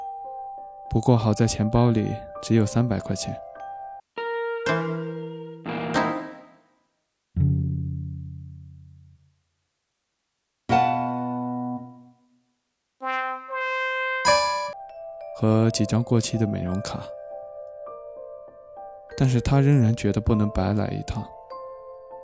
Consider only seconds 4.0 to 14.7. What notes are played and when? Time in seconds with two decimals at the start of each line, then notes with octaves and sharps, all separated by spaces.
4.18 A#4
4.66 E3 C5
5.66 E2 A#2 A#3
5.94 C4 D#4 E4
7.36 F2 C#3
10.69 B2 F4 B4 F#5 A5
13.01 C4
13.50 C5
14.25 D5 G#5 B5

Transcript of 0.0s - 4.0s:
不过好在钱包里只有三百块钱